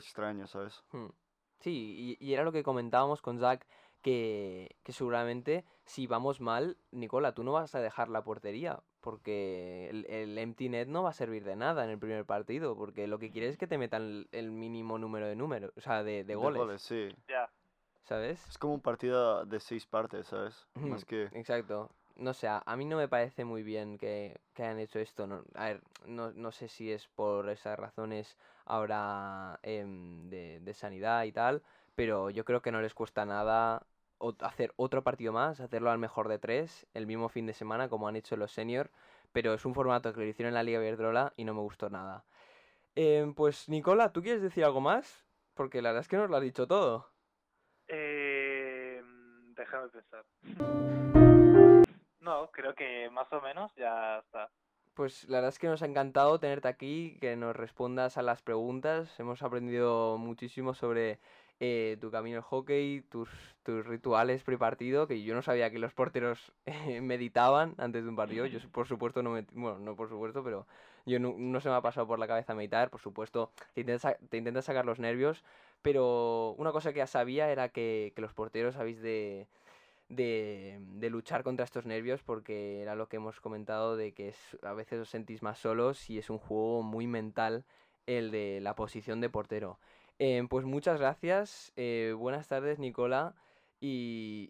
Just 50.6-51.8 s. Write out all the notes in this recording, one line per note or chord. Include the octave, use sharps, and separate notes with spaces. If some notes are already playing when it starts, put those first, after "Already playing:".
Already playing: C3 D4
B2 D#4 F4
F4 G4